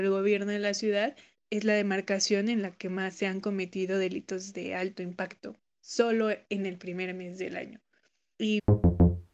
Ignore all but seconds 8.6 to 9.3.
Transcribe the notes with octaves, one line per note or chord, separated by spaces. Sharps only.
G#2
F2
F2